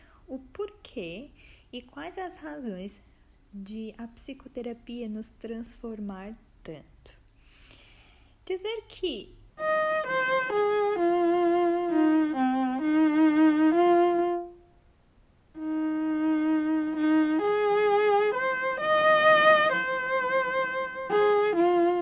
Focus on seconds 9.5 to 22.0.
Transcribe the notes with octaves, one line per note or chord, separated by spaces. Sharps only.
D#5
C5
G#4
F4
D#4
C4
D#4
F4
D#4
D#4
G#4
C5
D#5
C5
G#4
F4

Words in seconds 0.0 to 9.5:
o porquê e quais as razões de a psicoterapia nos transformar tanto. Dizer que